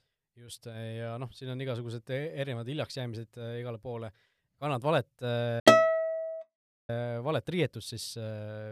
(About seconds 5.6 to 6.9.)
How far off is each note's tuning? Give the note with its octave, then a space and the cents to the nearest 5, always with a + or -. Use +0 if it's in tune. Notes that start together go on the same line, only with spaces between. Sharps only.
E5 -30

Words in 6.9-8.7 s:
valet riietust, siis